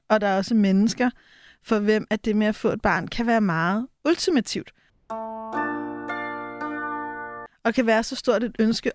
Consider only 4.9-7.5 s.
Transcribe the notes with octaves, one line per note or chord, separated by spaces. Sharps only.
A3
A#2 D4 A5
D5 F5
D4